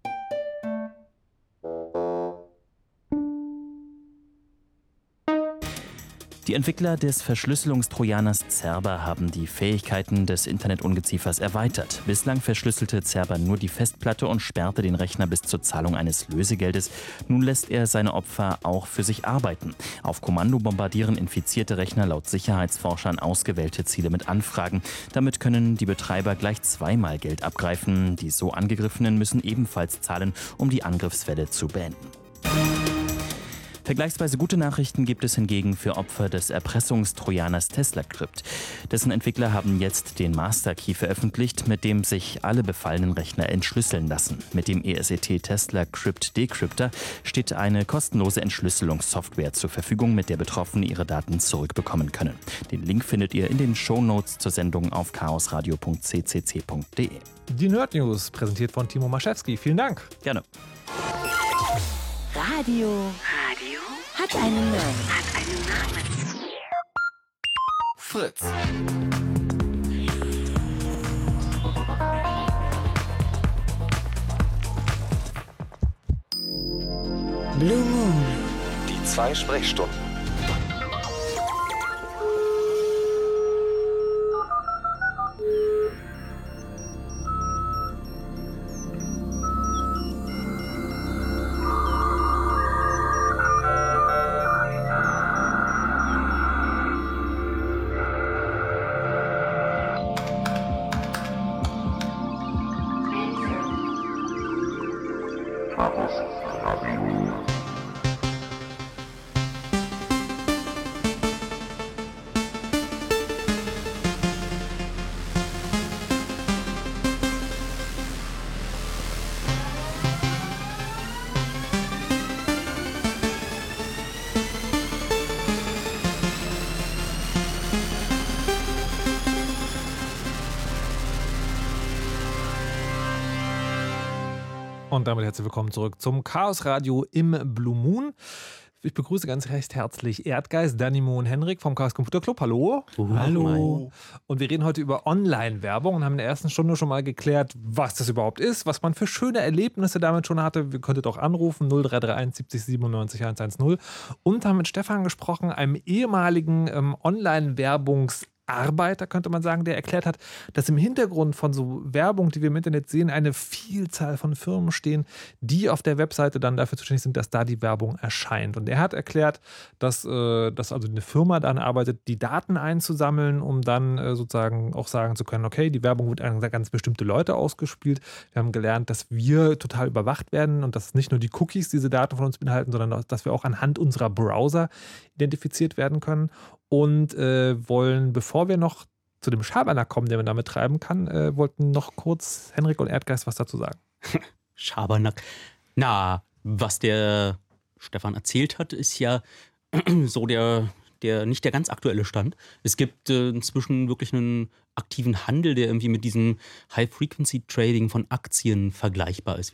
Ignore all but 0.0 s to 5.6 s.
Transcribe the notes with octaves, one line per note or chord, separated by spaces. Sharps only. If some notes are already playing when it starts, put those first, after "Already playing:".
G5
D5
A3
E2
F2
D4
D#4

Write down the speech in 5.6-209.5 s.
Die Entwickler des Verschlüsselungstrojaners Cerber haben die Fähigkeiten des Internetungeziefers erweitert. Bislang verschlüsselte Cerber nur die Festplatte und sperrte den Rechner bis zur Zahlung eines Lösegeldes. Nun lässt er seine Opfer auch für sich arbeiten. Auf Kommando bombardieren infizierte Rechner laut Sicherheitsforschern ausgewählte Ziele mit Anfragen. Damit können die Betreiber gleich zweimal Geld abgreifen. Die so angegriffenen müssen ebenfalls zahlen, um die Angriffswelle zu beenden. Vergleichsweise gute Nachrichten gibt es hingegen für Opfer des Erpressungstrojaners Tesla Crypt. Dessen Entwickler haben jetzt den Master Key veröffentlicht, mit dem sich alle befallenen Rechner entschlüsseln lassen. Mit dem ESET Tesla Crypt Decryptor steht eine kostenlose Entschlüsselungssoftware zur Verfügung, mit der Betroffene ihre Daten zurückbekommen können. Den Link findet ihr in den Shownotes zur Sendung auf chaosradio.ccc.de. Die Nerd News, präsentiert von Timo Maschewski. Vielen Dank. Gerne. Radio. Radio hat einen Namen. Hat einen Namen. Fritz. Blue Moon. Die zwei Sprechstunden. Und damit herzlich willkommen zurück zum Chaos Radio im Blue Moon. Ich begrüße ganz recht herzlich Erdgeist, Danimo und Henrik vom Chaos Computer Club. Hallo. Hallo. Und wir reden heute über Online-Werbung und haben in der ersten Stunde schon mal geklärt, was das überhaupt ist, was man für schöne Erlebnisse damit schon hatte. Wir könntet auch anrufen 0331 70 97 110 und haben mit Stefan gesprochen, einem ehemaligen ähm, Online-Werbungs- Arbeiter, könnte man sagen, der erklärt hat, dass im Hintergrund von so Werbung, die wir im Internet sehen, eine Vielzahl von Firmen stehen, die auf der Webseite dann dafür zuständig sind, dass da die Werbung erscheint. Und er hat erklärt, dass, äh, dass also eine Firma dann arbeitet, die Daten einzusammeln, um dann äh, sozusagen auch sagen zu können, okay, die Werbung wird an ganz bestimmte Leute ausgespielt. Wir haben gelernt, dass wir total überwacht werden und dass nicht nur die Cookies diese Daten von uns beinhalten, sondern dass wir auch anhand unserer Browser identifiziert werden können und äh, wollen, bevor wir noch zu dem Schabernack kommen, den man damit treiben kann, äh, wollten noch kurz Henrik und Erdgeist was dazu sagen. Schabernack. Na, was der Stefan erzählt hat, ist ja so der, der nicht der ganz aktuelle Stand. Es gibt äh, inzwischen wirklich einen aktiven Handel, der irgendwie mit diesem High-Frequency-Trading von Aktien vergleichbar ist.